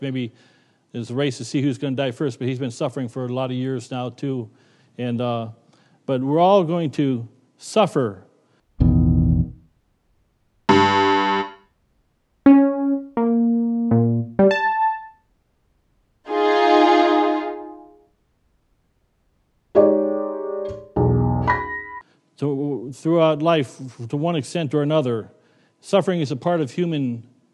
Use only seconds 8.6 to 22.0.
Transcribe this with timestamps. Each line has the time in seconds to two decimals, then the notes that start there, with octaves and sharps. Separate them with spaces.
8.80 A1 E2 B2 D#3
10.69 G2
12.46 C#4
13.17 A#3
13.91 A#2
14.39 G3
14.51 A5
16.29 D#4 F4 G#4
19.75 G#3 D#4 G4 G#4 C#5 D5
20.96 B1 E2
21.48 B5 A#6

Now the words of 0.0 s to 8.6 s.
Maybe there's a race to see who's going to die first, but he's been suffering for a lot of years now, too. And, uh, but we're all going to suffer